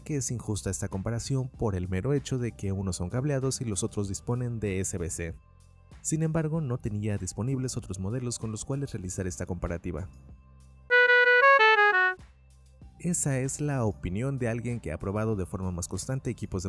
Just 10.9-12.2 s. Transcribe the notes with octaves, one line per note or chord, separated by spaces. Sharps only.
B4
B4
B4
C#5
A4
G#4
F#4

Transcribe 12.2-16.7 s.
Esa es la opinión de alguien que ha probado de forma más constante equipos de